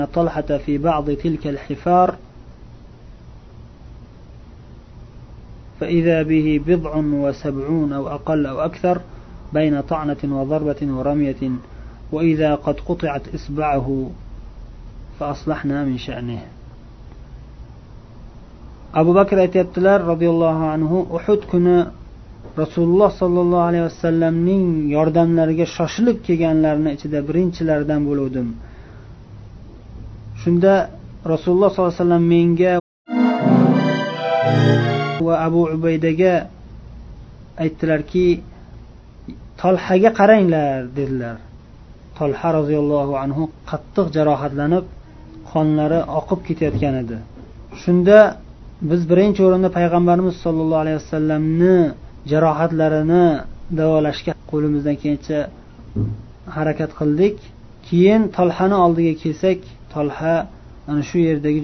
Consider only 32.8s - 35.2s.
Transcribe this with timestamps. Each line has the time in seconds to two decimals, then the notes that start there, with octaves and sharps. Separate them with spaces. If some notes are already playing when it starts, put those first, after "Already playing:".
33.05 A3 B3 D#4 F5
33.38 C3 D#3 F#3 A3 B3 C4
33.66 D5 B5 G6
34.07 B4 E5 G5
34.40 A#2 D3 G#4 G6 G#6 A#6
34.76 F5 C#6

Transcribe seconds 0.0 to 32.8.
طلحة في بعض تلك الحفار. فإذا به بضع وسبعون أو أقل أو أكثر بين طعنة وضربة ورمية وإذا قد قطعت إصبعه فأصلحنا من شأنه. Abu bakr aytyaptilar roziyallohu anhu uhud kuni rasululloh sollallohu alayhi vasallamning yordamlariga shoshilib kelganlarni ichida birinchilardan bo'luvdim. Shunda rasululloh sollallohu alayhi vasallam menga